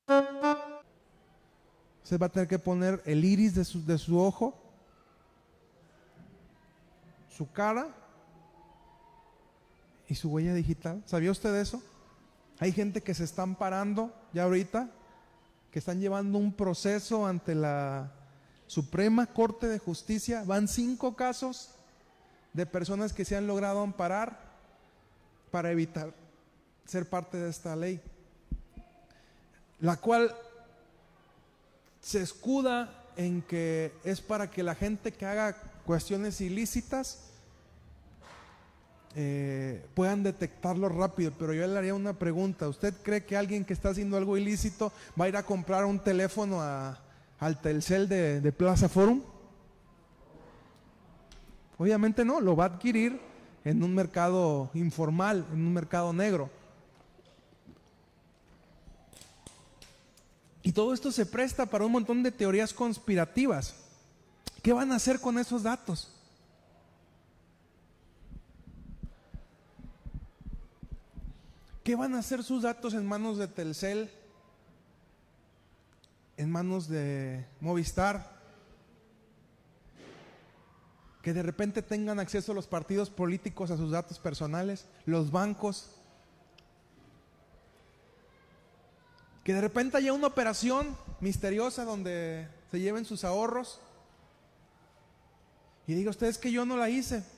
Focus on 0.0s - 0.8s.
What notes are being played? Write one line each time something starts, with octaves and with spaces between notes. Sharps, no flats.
C#4
D4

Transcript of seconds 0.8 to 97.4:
Se va a tener que poner el iris de su, de su ojo, su cara y su huella digital. ¿Sabía usted eso? Hay gente que se están parando ya ahorita, que están llevando un proceso ante la Suprema Corte de Justicia. Van cinco casos de personas que se han logrado amparar para evitar ser parte de esta ley, la cual se escuda en que es para que la gente que haga cuestiones ilícitas eh, puedan detectarlo rápido, pero yo le haría una pregunta. ¿Usted cree que alguien que está haciendo algo ilícito va a ir a comprar un teléfono al Telcel de, de Plaza Forum? Obviamente no, lo va a adquirir en un mercado informal, en un mercado negro. Y todo esto se presta para un montón de teorías conspirativas. ¿Qué van a hacer con esos datos? ¿Qué van a hacer sus datos en manos de Telcel? ¿En manos de Movistar? Que de repente tengan acceso los partidos políticos a sus datos personales, los bancos. Que de repente haya una operación misteriosa donde se lleven sus ahorros. Y diga ustedes que yo no la hice.